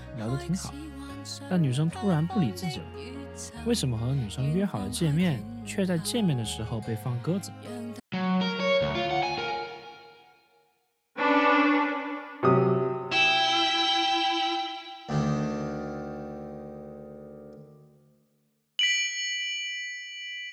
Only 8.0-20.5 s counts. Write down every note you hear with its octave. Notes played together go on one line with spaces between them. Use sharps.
F#3
A#4
C#5
D2
F4
F#5
G#5
A#4
C#4 D4 B4
C3 F#3 D#6
E4 G5
D2 D3 D#3
B6 D7 F#7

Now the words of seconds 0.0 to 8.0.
聊得挺好，但女生突然不理自己了？为什么和女生约好了见面，却在见面的时候被放鸽子？